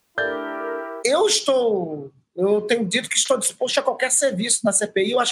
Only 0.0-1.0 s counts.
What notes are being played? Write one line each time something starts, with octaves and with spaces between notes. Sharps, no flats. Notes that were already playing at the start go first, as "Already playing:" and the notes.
A3 D4 E4 G4 A#4 G6 A6